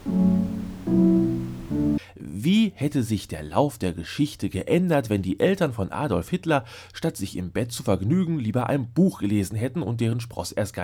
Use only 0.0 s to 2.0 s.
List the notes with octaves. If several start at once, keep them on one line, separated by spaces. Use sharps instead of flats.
G2 F#3 A3 C#4
B2 F#3 B3 E4
E2 D3 A3 D4